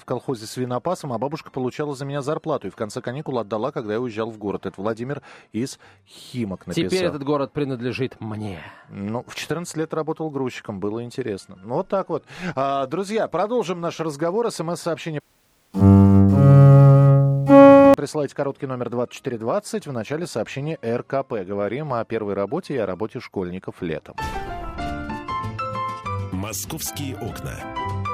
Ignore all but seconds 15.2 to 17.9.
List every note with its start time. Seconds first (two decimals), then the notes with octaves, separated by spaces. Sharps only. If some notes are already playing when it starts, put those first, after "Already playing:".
15.77 G2
16.33 C#3
17.49 C#4